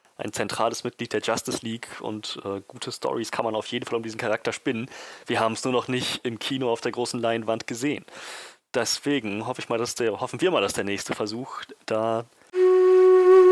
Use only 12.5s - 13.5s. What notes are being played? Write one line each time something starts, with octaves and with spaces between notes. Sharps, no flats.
F#4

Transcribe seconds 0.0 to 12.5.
ein zentrales Mitglied der Justice League und äh, gute Stories kann man auf jeden Fall um diesen Charakter spinnen. Wir haben es nur noch nicht im Kino auf der großen Leinwand gesehen. Deswegen hoffe ich mal, dass der, hoffen wir mal, dass der nächste Versuch da